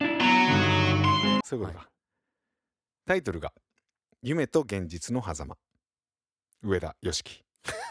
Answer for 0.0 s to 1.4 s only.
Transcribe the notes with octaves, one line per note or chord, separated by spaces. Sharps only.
D4 E4
F#3 B3 A#5
G2 D3 D#3
C6
G#3 C4